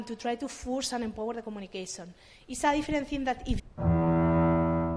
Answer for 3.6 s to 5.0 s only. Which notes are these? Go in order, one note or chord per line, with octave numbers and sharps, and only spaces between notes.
E2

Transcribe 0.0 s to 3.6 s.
to try to force and empower the communication. It's a different thing that if